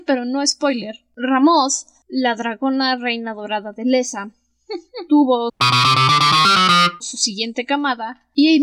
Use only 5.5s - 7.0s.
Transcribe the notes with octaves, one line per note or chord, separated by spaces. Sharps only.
B2
B2
C3
C3
D3
D3
D#3
G3
F#3
F3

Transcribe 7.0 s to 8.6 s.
su siguiente camada y